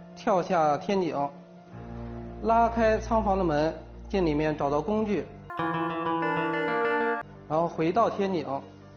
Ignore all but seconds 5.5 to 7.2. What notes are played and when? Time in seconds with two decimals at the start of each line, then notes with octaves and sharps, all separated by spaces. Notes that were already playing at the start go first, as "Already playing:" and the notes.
Already playing: F4
5.59 E3
5.74 E3
5.90 E3
6.06 E3
6.22 D4 A#4
6.37 E3
6.54 D4
6.68 A#3
6.85 D4
7.00 A#3